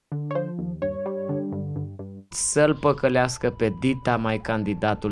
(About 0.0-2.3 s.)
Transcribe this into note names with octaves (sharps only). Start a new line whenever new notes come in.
D3
C#5
F3 C5
D#2
G2 C#5
G3
D3
G2
G2
G2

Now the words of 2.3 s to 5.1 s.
să-l păcălească pe Dita mai candidatul